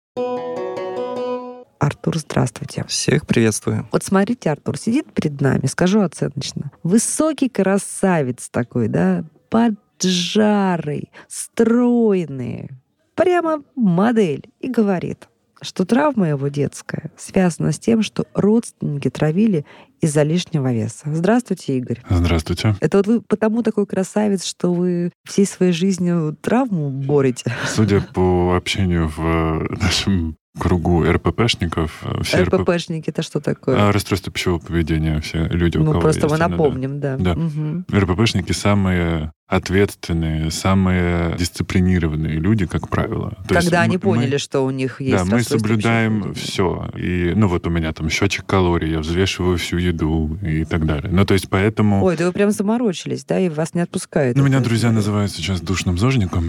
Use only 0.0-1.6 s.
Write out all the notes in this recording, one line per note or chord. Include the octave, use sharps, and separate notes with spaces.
B3
E3
F#3
F#3
B3
B3